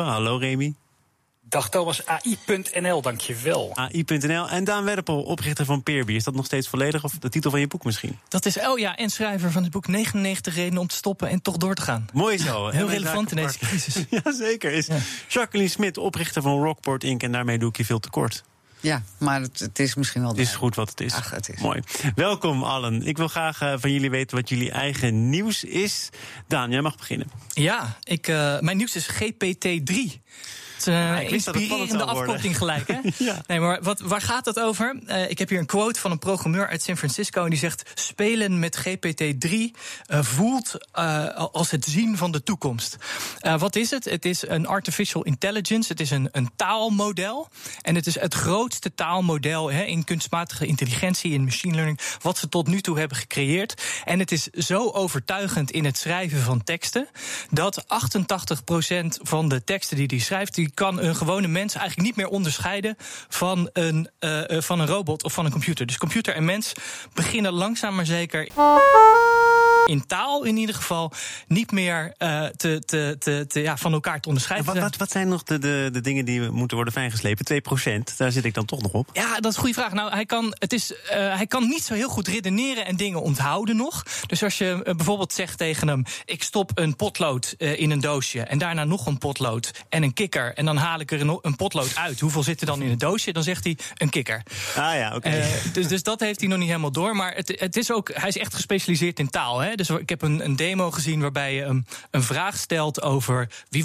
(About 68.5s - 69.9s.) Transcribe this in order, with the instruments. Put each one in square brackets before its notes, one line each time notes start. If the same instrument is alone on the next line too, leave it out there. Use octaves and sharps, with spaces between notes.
[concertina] D4
C#5
A4
A#4